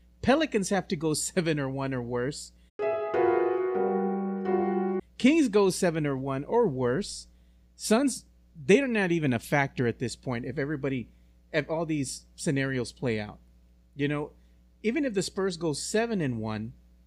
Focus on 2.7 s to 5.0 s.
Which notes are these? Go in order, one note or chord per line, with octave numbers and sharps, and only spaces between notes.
G#4 E5
F4 F#4 G#4 A#4 B4
G3 F#4 A#4
G3 F4 F#4